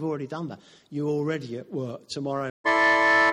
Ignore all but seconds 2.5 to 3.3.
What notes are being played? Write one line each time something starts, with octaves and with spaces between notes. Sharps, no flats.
E4 A4 D5 C6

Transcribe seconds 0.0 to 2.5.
already done that. You're already at work tomorrow